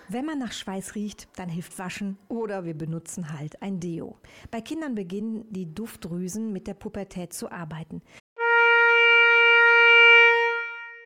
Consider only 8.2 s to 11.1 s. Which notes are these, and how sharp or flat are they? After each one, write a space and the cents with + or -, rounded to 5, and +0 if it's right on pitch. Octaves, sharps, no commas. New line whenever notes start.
A#4 +5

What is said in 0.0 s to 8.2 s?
Wenn man nach Schweiß riecht, dann hilft Waschen oder wir benutzen halt ein Deo. Bei Kindern beginnen die Duftdrüsen mit der Pubertät zu arbeiten.